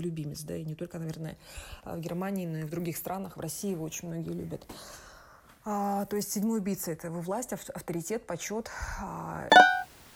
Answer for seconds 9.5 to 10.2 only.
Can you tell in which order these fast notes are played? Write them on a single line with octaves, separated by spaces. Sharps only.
A5 F#5 G5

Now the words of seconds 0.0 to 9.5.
любимец, да, и не только, наверное, в Германии, но и в других странах. В России его очень многие любят. А, то есть седьмой убийца– это его власть, авторитет, почет, а,